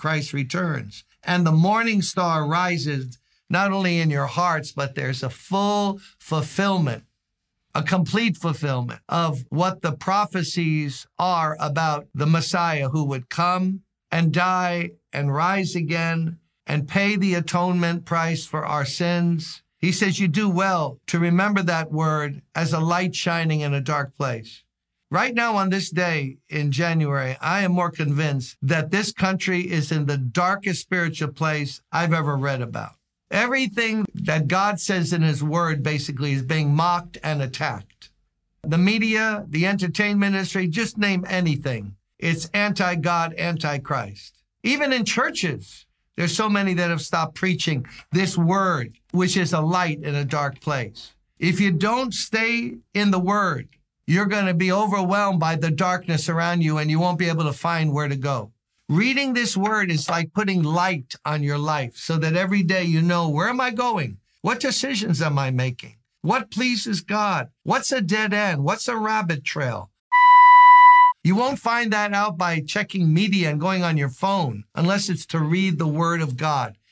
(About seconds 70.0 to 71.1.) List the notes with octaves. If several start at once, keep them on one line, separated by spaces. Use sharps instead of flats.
B5